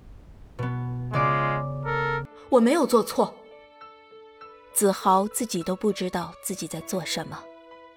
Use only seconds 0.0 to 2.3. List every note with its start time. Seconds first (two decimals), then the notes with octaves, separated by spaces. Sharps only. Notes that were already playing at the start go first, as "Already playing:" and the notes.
0.59 B2 B3
1.13 C#3 G#3 F4 D5 D6
1.85 A4 A#4